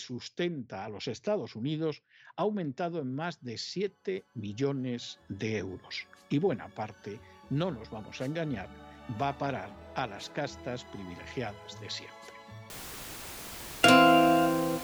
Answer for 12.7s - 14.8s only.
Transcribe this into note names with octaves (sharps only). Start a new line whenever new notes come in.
E3 C4 F5